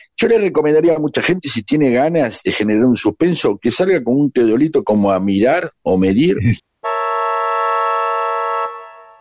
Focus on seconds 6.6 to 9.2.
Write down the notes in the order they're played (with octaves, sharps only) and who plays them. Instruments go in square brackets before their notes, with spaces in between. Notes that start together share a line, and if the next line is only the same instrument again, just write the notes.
[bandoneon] A#4 C#5 E5 A5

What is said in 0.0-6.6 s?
yo le recomendaría a mucha gente, si tiene ganas de generar un suspenso, que salga con un teodolito como a mirar o medir